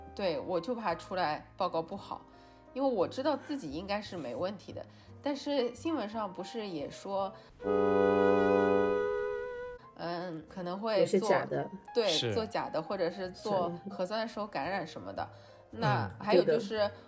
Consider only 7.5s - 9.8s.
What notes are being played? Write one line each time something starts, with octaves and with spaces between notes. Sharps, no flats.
G2 G#4 B4